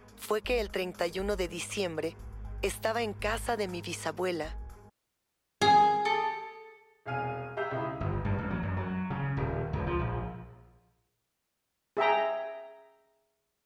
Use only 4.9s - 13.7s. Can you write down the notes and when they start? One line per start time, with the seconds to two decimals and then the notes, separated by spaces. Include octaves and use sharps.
5.61 G#4
6.05 G4 A4 D#6
7.06 E1 C2 F5 G#5 F6 D#7
7.57 G4 E5 F5 A#5 E6 G6
7.71 C#2 E4 D#6
8.00 G1
8.25 G2
8.38 A1
8.50 F#3
8.63 F#2
8.77 F#3
9.10 C#3
9.37 D#1
9.73 C#2
9.87 F3
9.99 A#1
11.97 G#4 E5 G5 A#5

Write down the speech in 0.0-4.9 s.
fue que el 31 de diciembre estaba en casa de mi bisabuela.